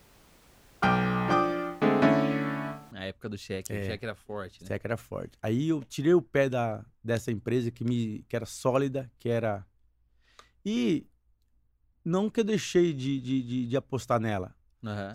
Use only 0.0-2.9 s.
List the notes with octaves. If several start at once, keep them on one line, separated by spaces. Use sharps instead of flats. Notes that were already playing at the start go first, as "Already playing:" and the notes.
B1 G5 D6 F6
F3 D4 G5 D6 D#6
D3 G#3 A3 C4
D3 A3 C#4 E4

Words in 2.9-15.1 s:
a época do cheque. É. O cheque era forte, né? Cheque era forte. Aí eu tirei o pé da, dessa empresa que, me, que era sólida, que era. E não que eu deixei de, de, de, de apostar nela. Aham.